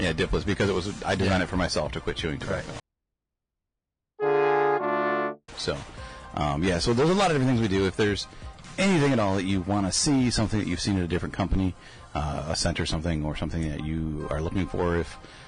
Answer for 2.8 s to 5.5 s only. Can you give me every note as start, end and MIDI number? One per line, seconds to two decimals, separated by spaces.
4.21 4.78 50
4.21 4.78 65
4.21 4.78 68
4.79 5.29 50
4.79 5.29 57
4.79 5.29 62
4.79 5.29 65
4.79 5.29 66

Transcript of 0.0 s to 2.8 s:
Yeah, Dipless because it was I designed Yeah. it for myself to quit chewing tobacco.